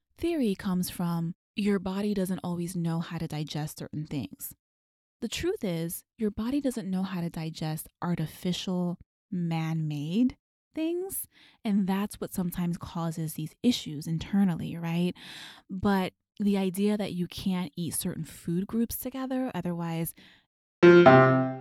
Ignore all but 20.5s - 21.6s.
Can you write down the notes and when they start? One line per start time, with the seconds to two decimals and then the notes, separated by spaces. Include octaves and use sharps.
20.83 F3
21.06 C3